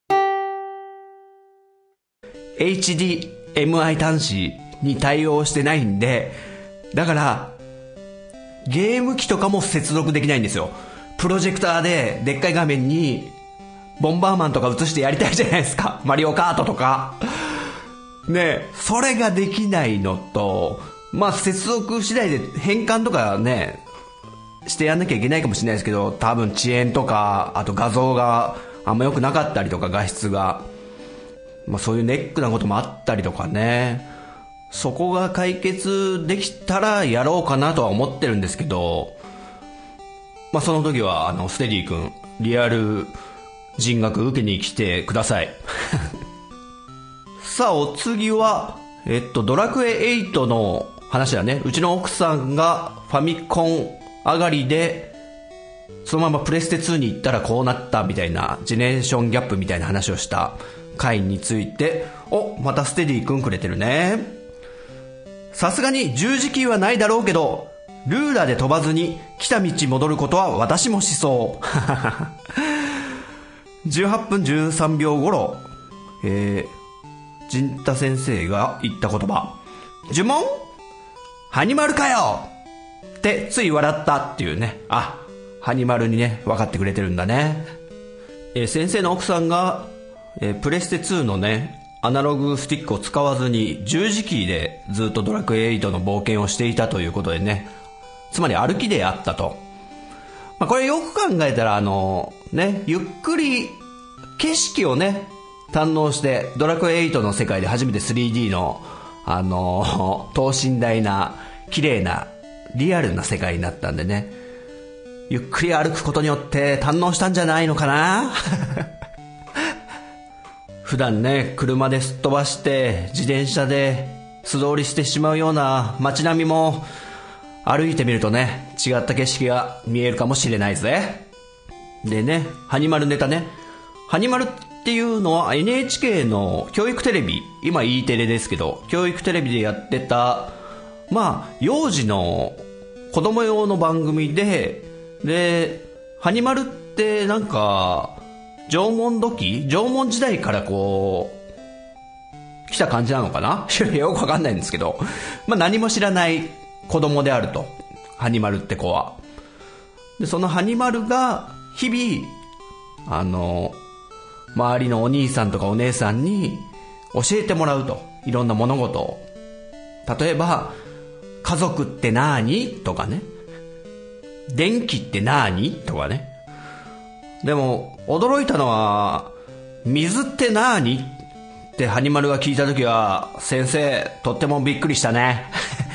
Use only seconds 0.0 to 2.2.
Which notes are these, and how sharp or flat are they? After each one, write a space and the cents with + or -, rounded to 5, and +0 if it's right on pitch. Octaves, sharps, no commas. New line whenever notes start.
G4 -10